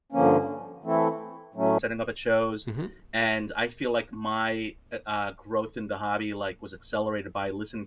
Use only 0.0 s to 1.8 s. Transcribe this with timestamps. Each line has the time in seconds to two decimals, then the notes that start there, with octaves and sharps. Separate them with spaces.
0.12 G2 D3 F3 A#3 C#4
0.83 E3 A3 C4 E4 A4
1.54 A2 F#3 A3 C#4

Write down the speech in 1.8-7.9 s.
setting up at shows, Mhm. and I feel like my uh, growth in the hobby like was accelerated by listening